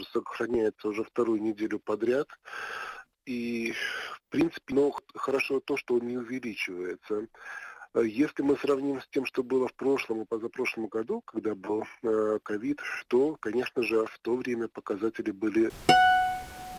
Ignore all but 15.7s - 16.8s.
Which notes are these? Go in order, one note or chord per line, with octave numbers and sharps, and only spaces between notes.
F#5